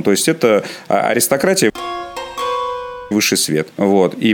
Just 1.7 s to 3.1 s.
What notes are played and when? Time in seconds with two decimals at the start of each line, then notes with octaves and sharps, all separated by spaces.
1.75 F4 C#5
2.16 C5 A#5
2.38 B4 C5 C#6